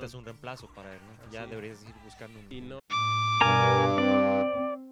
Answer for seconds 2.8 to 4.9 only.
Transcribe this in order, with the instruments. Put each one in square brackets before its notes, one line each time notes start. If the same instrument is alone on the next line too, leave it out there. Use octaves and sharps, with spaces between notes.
[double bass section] A2 [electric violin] D6
[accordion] G2 [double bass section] B2 [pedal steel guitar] A#4 G#5 A#5
[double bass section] C4 [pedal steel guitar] D5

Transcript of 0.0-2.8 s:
Necesitas un reemplazo para él, ¿no? Ya deberías ir buscando un, Y un no.